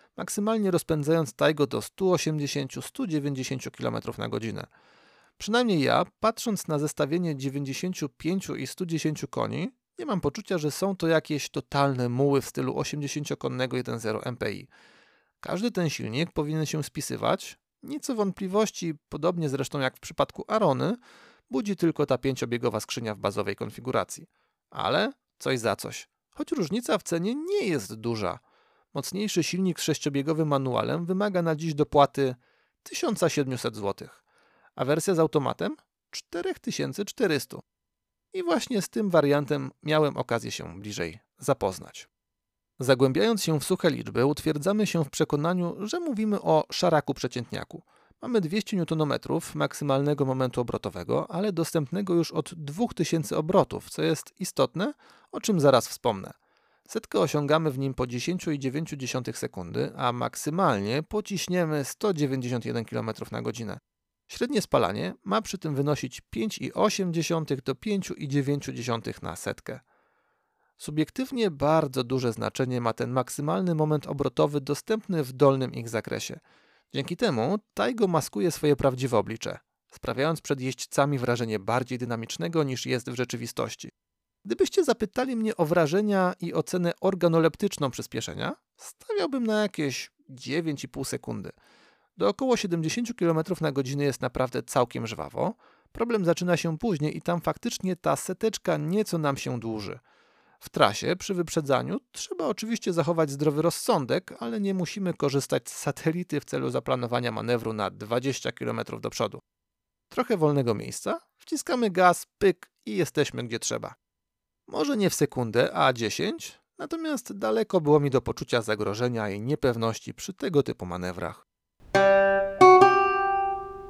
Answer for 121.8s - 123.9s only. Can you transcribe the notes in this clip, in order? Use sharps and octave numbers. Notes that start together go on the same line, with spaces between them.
G3
F#4
G4